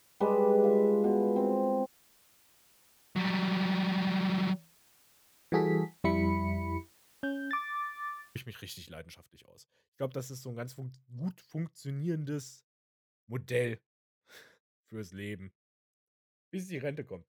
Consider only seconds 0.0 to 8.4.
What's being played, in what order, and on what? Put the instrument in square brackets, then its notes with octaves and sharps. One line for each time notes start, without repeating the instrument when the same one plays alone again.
[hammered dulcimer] G3 G#3 D4 B4
F4 E5
B2
C4
[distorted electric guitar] F#3 G3
[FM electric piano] E3 G3 F#4 G#4 A4 B6
F2 G3 E4 B5 C#7
C#4 G6
D6 A6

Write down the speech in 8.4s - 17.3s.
ich mich richtig leidenschaftlich aus. Ich glaube, das ist so ein ganz fun gut funktionierendes Modell fürs Leben. Bis die Rente kommt,